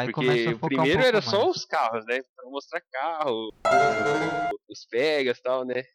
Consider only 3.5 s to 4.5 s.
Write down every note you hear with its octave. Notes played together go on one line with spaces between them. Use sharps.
E5
C3 F5
D3
A2
G#2
D3
D#3
E3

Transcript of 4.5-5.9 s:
os pegas e tal, né?